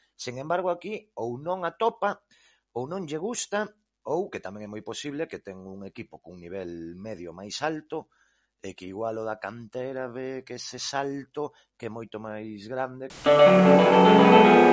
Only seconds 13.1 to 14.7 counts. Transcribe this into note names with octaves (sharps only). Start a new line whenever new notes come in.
D3 D5
D5
F#3
C#3 A4
B4
F#3
A4
G#3 A4
B4
B3
A4
F3 G#4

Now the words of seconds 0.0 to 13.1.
Sen embargo, aquí ou non atopa, ou non lle gusta, ou que tamén é moi posible que ten un equipo cun nivel medio máis alto, e que igual o da cantera ve que ese salto que é moito máis grande